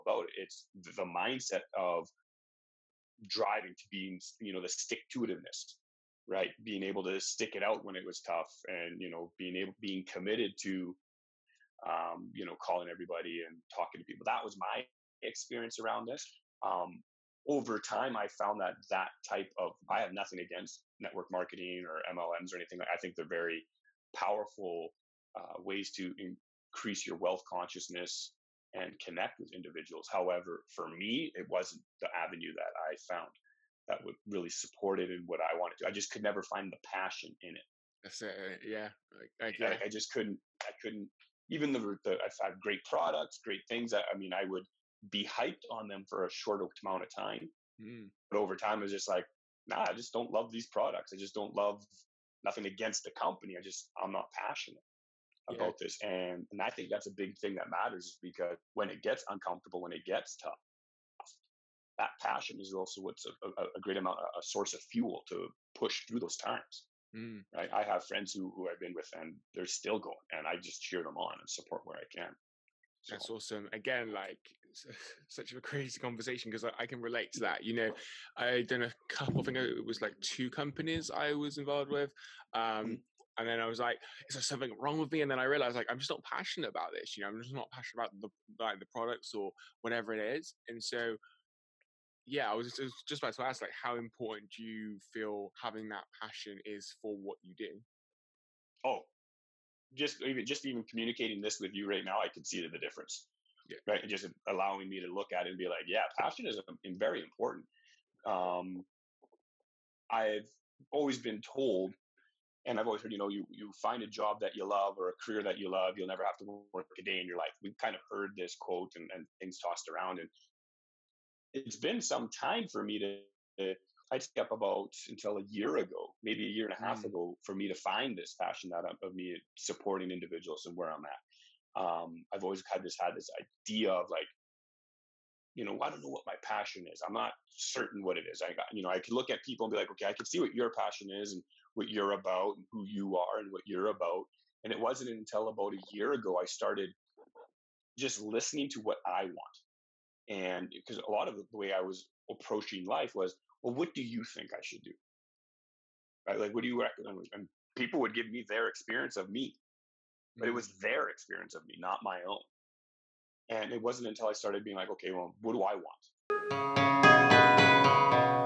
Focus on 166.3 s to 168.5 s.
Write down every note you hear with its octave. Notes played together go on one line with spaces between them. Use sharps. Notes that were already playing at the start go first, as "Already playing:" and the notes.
Already playing: G#4
C#3
C#3
B2 G#4
B2 B4
C#3 B4
C#3
B2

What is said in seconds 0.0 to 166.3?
about it. It's the mindset of driving to being you know the stick to itiveness right? Being able to stick it out when it was tough and you know being able being committed to um, you know calling everybody and talking to people. That was my experience around this. Um, over time i found that that type of i have nothing against network marketing or mlms or anything. I think they're very powerful uh, ways to increase your wealth consciousness and connect with individuals. However, for me, it wasn't the avenue that I found that would really support it and what I wanted to. I just could never find the passion in it. That's it. Yeah. Like, I, I, just couldn't, I couldn't, even the, the, I've had great products, great things. I, I, mean, I would be hyped on them for a short amount of time. Mm. But over time, it's just like, nah, I just don't love these products. I just don't love nothing against the company. I just, I'm not passionate about yeah. this. And, and I think that's a big thing that matters because when it gets uncomfortable, when it gets tough, that passion is also what's a, a, a great amount, a source of fuel to push through those times. Mm. Right? I have friends who, who I've been with and they're still going and I just cheer them on and support where I can. So. That's awesome. Again, like such a crazy conversation because I, I, can relate to that. You know, I done a couple. I think it was like two companies I was involved with, um, mm-hmm. And then I was like, is there something wrong with me? And then I realized like I'm just not passionate about this. You know, I'm just not passionate about the like the products or whatever it is. And so yeah, I was just, was just about to ask like how important do you feel having that passion is for what you do? Oh, just even just even communicating this with you right now, I can see the difference. Yeah. Right. And just allowing me to look at it and be like, yeah, passion is very important. Um, I've always been told and I've always heard, you know, you you find a job that you love or a career that you love, you'll never have to work a day in your life. We've kind of heard this quote and, and things tossed around, and it's been some time for me to. to I'd say up about until a year ago, maybe a year and a half mm. ago, for me to find this passion that of me supporting individuals and where I'm at. Um, I've always had this had this idea of like you know, I don't know what my passion is. I'm not certain what it is. I got, you know, I can look at people and be like, okay, I can see what your passion is and what you're about and who you are and what you're about. And it wasn't until about a year ago I started just listening to what I want. And because a lot of the way I was approaching life was, well, what do you think I should do? Right? Like, what do you recommend? And people would give me their experience of me. but it was mm. their experience of me, not my own. And it wasn't until I started being like, okay, well, what do I want?